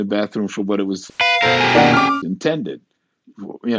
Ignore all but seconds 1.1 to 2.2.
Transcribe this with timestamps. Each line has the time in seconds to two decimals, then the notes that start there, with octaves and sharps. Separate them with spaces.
1.21 B4 F5
1.42 B2 A4 A#4 C5
1.61 G4 G#4
1.75 D#3 A#3 C#4 D5 F#5
1.93 C#4 D6 F6